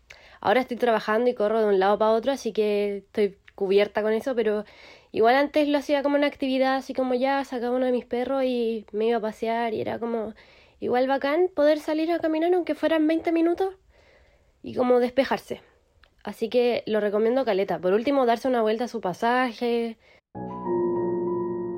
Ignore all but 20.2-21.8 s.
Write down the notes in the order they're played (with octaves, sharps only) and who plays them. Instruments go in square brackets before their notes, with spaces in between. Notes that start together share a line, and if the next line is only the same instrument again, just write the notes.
[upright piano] B1 G#5
B5
A#2 F3 B3 A#5
B5
B1 A#5
A#2 F3 B3 B5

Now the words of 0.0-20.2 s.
Ahora estoy trabajando y corro de un lado para otro, así que estoy cubierta con eso, pero igual antes lo hacía como una actividad, así como ya sacaba uno de mis perros y me iba a pasear y era como igual bacán poder salir a caminar aunque fueran 20 minutos y como despejarse. Así que lo recomiendo caleta. Por último, darse una vuelta a su pasaje,